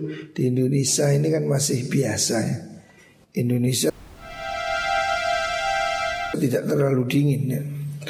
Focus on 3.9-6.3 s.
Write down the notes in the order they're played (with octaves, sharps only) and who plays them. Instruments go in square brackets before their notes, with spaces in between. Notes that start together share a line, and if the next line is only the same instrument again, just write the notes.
[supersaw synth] E5 F5 G5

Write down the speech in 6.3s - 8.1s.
tidak terlalu dingin ya.